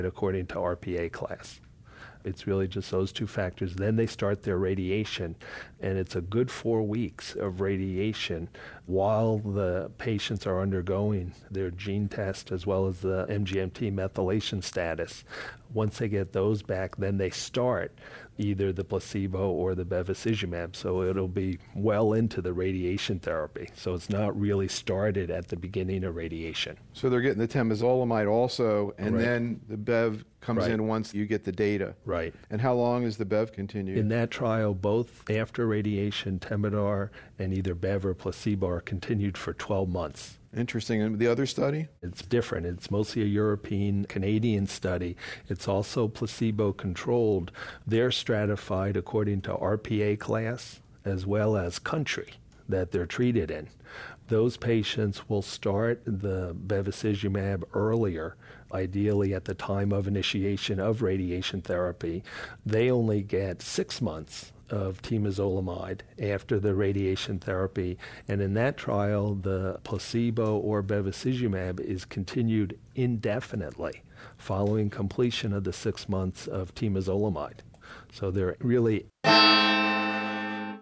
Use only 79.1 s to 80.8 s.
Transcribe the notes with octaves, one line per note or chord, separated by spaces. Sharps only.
G#2 A3 C4